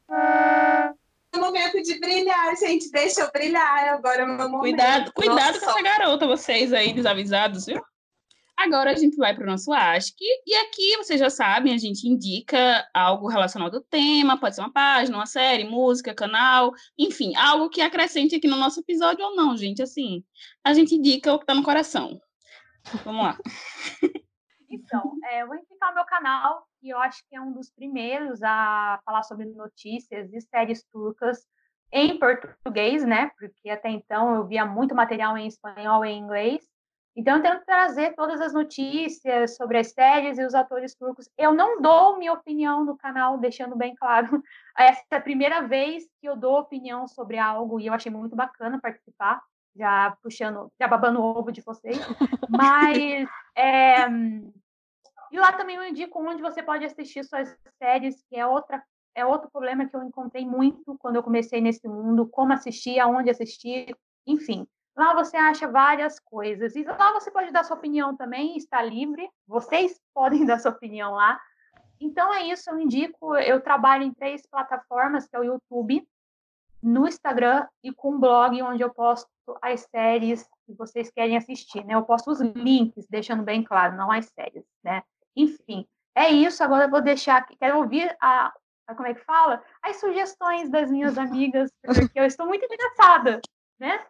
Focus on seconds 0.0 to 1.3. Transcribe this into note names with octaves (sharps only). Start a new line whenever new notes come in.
D4 D#4 F#5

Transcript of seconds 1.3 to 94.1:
o momento de brilhar, gente. Deixa eu brilhar. Agora é meu momento. Cuidado, cuidado com essa garota, vocês aí desavisados, viu? Agora a gente vai para o nosso Ask, e aqui vocês já sabem, a gente indica algo relacionado ao tema, pode ser uma página, uma série, música, canal, enfim, algo que acrescente aqui no nosso episódio ou não, gente. Assim, a gente indica o que está no coração. Vamos lá. Então, é, eu vou indicar o meu canal, que eu acho que é um dos primeiros a falar sobre notícias e séries turcas em português, né? Porque até então eu via muito material em espanhol e em inglês. Então, eu tento trazer todas as notícias sobre as séries e os atores turcos. Eu não dou minha opinião no canal, deixando bem claro. Essa é a primeira vez que eu dou opinião sobre algo e eu achei muito bacana participar já puxando, já babando o ovo de vocês. Mas é, e lá também eu indico onde você pode assistir suas séries, que é outra é outro problema que eu encontrei muito quando eu comecei nesse mundo, como assistir, aonde assistir, enfim. Lá você acha várias coisas. E lá você pode dar sua opinião também, está livre. Vocês podem dar sua opinião lá. Então é isso, eu indico, eu trabalho em três plataformas, que é o YouTube, no Instagram e com um blog onde eu posto as séries que vocês querem assistir, né? Eu posto os links, deixando bem claro, não as séries, né? Enfim, é isso. Agora eu vou deixar aqui. Quero ouvir a, a, como é que fala? As sugestões das minhas amigas, porque eu estou muito interessada, né?